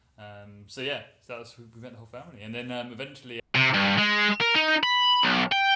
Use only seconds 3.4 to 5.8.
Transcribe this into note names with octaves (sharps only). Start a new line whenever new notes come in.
C3
G2
G#3
A#4
D#4
B5
B1
G5